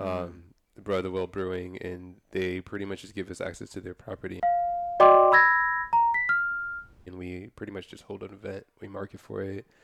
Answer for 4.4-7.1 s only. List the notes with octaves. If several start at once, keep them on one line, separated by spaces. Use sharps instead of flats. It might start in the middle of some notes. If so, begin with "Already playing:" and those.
F5
F#4 D5 D#5 G5 C6 D6
B5 E6 G#6 A#6
A#5
B6
F6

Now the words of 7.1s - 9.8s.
and we pretty much just hold an event. We market for it.